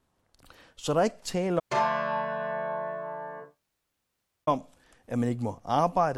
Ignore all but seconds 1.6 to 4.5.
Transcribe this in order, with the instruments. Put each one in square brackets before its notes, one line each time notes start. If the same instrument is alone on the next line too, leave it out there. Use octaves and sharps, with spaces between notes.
[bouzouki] D3 F3 A3 B4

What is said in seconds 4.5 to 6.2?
om, at man ikke må arbejde,